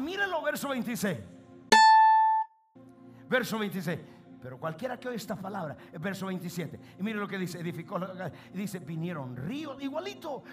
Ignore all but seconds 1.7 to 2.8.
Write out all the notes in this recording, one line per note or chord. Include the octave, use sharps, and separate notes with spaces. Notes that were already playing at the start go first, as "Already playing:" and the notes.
A5